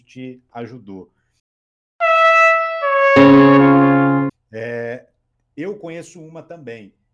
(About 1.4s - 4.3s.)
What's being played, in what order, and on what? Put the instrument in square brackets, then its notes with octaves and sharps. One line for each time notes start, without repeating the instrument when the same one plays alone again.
[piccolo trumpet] E5
C#5
[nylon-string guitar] C#3 C4
[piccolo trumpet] F4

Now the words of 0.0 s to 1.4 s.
te ajudou.